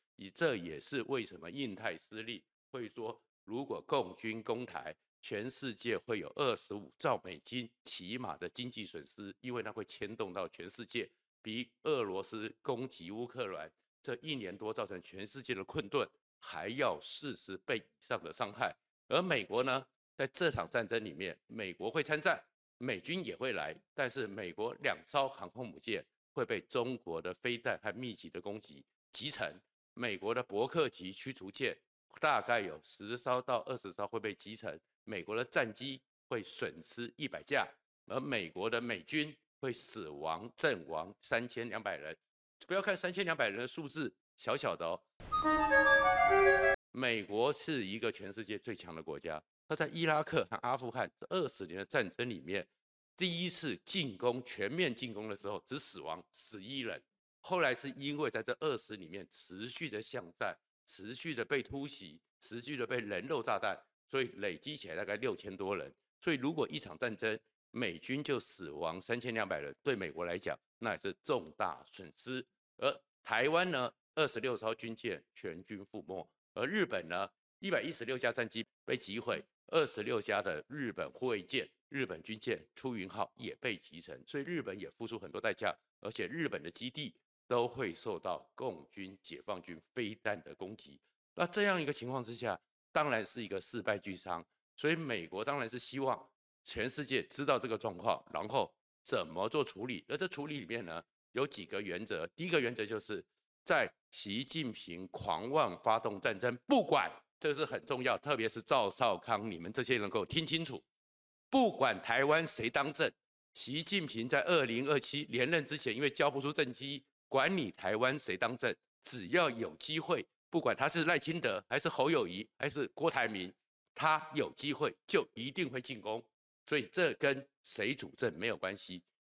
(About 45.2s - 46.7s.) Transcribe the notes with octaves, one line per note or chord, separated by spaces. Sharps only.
D#6
D#4
A5
C#5
D6
F#5
F5
G4
C#5
E5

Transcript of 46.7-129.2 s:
美国是一个全世界最强的国家。他在伊拉克和阿富汗这二十年的战争里面，第一次进攻全面进攻的时候只死亡十一人，后来是因为在这二十里面持续的巷战，持续的被突袭，持续的被人肉炸弹，所以累积起来大概六千多人。所以，如果一场战争，美军就死亡三千两百人，对美国来讲，那也是重大损失。而台湾呢，二十六艘军舰全军覆没；而日本呢，一百一十六架战机被击毁，二十六架的日本护卫舰、日本军舰出云号也被击沉。所以，日本也付出很多代价，而且日本的基地都会受到共军、解放军飞弹的攻击。那这样一个情况之下，当然是一个事败俱伤。所以美国当然是希望全世界知道这个状况，然后怎么做处理。而这处理里面呢，有几个原则。第一个原则就是在习近平狂妄发动战争，不管这是很重要，特别是赵少康，你们这些人给我听清楚，不管台湾谁当政，习近平在二零二七连任之前，因为交不出政绩，管你台湾谁当政，只要有机会，不管他是赖清德还是侯友谊还是郭台铭。他有机会就一定会进攻，所以这跟谁主政没有关系。